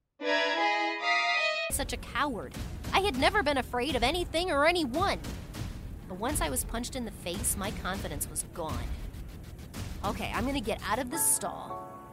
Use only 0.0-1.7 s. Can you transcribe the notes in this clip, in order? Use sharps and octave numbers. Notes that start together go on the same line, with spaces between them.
D4 B4 D5 E5 A#5 G#6
E4 G#4 D#5 B5
F5 A#5 D6 D#6 B6
D#5 E5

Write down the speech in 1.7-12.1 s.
such a coward? I had never been afraid of anything or anyone. But once I was punched in the face, my confidence was gone. Okay, I'm gonna get out of this stall.